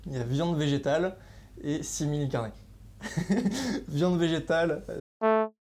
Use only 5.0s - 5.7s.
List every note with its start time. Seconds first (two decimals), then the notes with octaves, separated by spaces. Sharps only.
5.22 A3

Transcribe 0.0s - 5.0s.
Il y a viande végétale et simili carne. viande végétale,